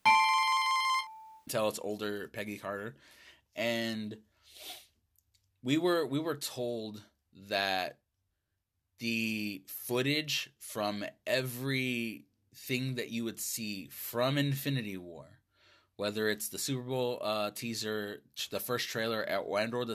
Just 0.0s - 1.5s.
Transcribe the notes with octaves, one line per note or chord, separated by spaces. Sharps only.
A5 C6 D7